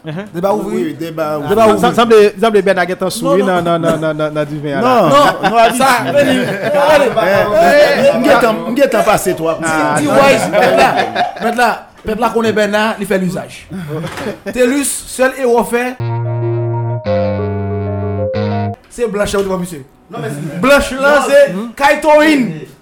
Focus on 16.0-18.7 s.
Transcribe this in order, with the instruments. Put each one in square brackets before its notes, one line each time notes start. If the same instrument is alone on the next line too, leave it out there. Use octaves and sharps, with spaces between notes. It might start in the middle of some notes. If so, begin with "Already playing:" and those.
Already playing: [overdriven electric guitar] A#2
[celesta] A#5
D#5
F4
D#5
A#5
D#5
[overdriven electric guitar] G2 [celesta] C5
[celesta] D#5
G#4
G#4
G#4
D#5
G#4
C5
[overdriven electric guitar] G#2 [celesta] A#4
[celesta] F5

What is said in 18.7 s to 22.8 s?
se blanche ou di wap misye. Blanche lan se kay torin.